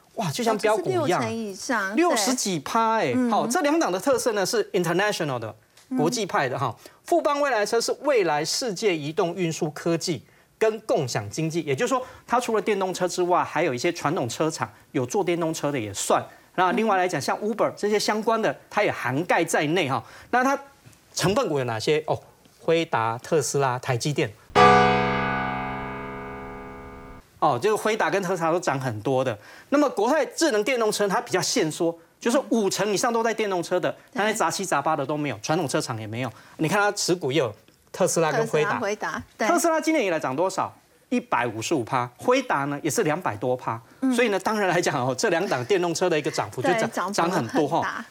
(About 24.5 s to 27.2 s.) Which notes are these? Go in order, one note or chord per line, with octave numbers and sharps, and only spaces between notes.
C2 G#4 B4 F#5 D6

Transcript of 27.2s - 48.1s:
哦，这个辉达跟特斯拉都涨很多的。那么国泰智能电动车它比较限缩。就是五成以上都在电动车的，但是杂七杂八的都没有，传统车厂也没有。你看它持股也有特斯拉跟辉达，辉达，特斯拉今年以来涨多少？一百五十五趴，辉达呢也是两百多趴。所以呢，当然来讲哦，这两档电动车的一个涨幅就涨涨很多哈。